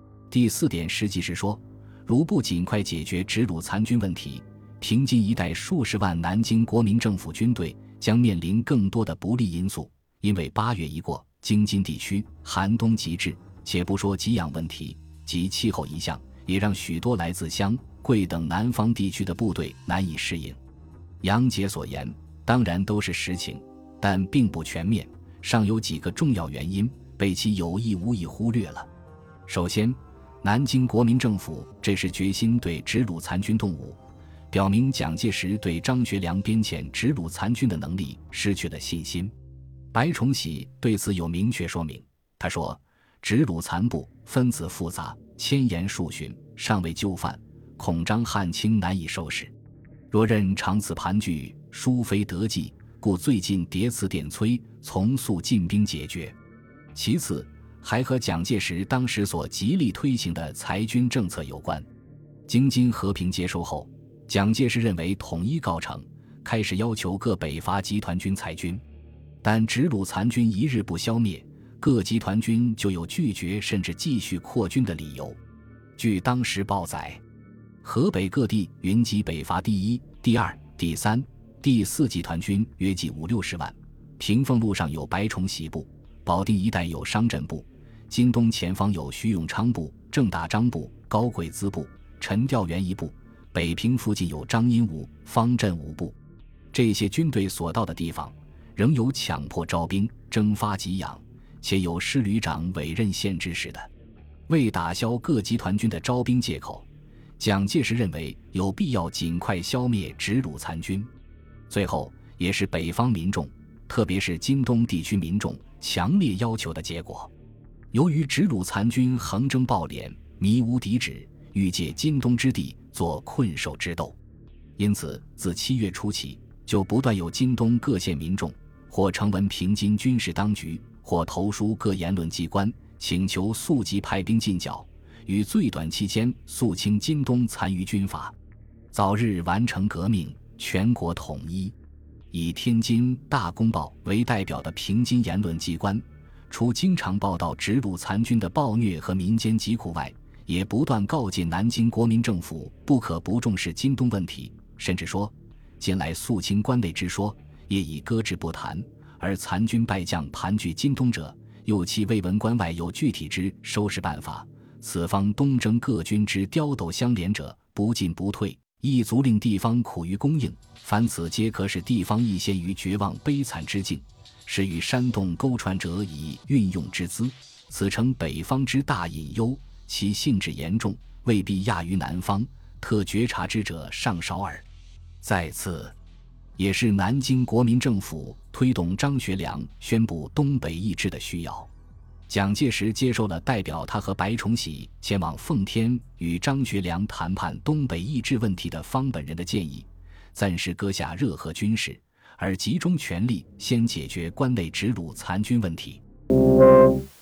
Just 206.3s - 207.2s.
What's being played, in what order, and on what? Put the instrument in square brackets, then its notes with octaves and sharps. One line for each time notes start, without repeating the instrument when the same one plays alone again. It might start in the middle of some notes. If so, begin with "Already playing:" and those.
Already playing: [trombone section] C#2 C3 G3
C5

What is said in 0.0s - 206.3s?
第四点实际是说，如不尽快解决直鲁残军问题，平津一带数十万南京国民政府军队将面临更多的不利因素，因为八月一过，京津地区寒冬极至，且不说给养问题及气候一项，也让许多来自湘、桂等南方地区的部队难以适应。杨杰所言当然都是实情，但并不全面，尚有几个重要原因被其有意无意忽略了。首先，南京国民政府这时决心对直鲁残军动武。表明蒋介石对张学良编遣直鲁残军的能力失去了信心。白崇禧对此有明确说明。他说：“直鲁残部分子复杂，千言数旬，尚未就范，恐张汉卿难以收拾。若任长此盘踞，殊非得计，故最近迭次电催，从速进兵解决。”其次，还和蒋介石当时所极力推行的裁军政策有关。京津和平接收后。蒋介石认为统一告成，开始要求各北伐集团军裁军，但直鲁残军一日不消灭，各集团军就有拒绝甚至继续扩军的理由。据当时报载，河北各地云集北伐第一、第二、第三、第四集团军约计五六十万，平凤路上有白崇禧部，保定一带有商震部，京东前方有徐永昌部、郑大章部、高贵滋部、陈调元一部。北平附近有张荫武、方振武部，这些军队所到的地方，仍有强迫招兵、征发给养，且有师旅长委任县知事的。为打消各集团军的招兵借口，蒋介石认为有必要尽快消灭直鲁残军。最后，也是北方民众，特别是京东地区民众强烈要求的结果。由于直鲁残军横征暴敛，迷无敌止。欲借京东之地做困兽之斗，因此自七月初起，就不断有京东各县民众或呈文平津军事当局，或投书各言论机关，请求速即派兵进剿，于最短期间肃清京东残余军阀，早日完成革命，全国统一。以天津《大公报》为代表的平津言论机关，除经常报道直鲁残军的暴虐和民间疾苦外，也不断告诫南京国民政府不可不重视京东问题，甚至说，近来肃清关内之说也已搁置不谈，而残军败将盘踞京东者，又其未闻关外有具体之收拾办法。此方东征各军之刁斗相连者，不进不退，亦足令地方苦于供应。凡此皆可使地方亦陷于绝望悲惨之境，使与煽动勾传者以运用之资，此诚北方之大隐忧。其性质严重，未必亚于南方，特觉察之者尚少耳。再次，也是南京国民政府推动张学良宣布东北易帜的需要。蒋介石接受了代表他和白崇禧前往奉天与张学良谈判东北易帜问题的方本人的建议，暂时搁下热河军事，而集中全力先解决关内直鲁残军问题。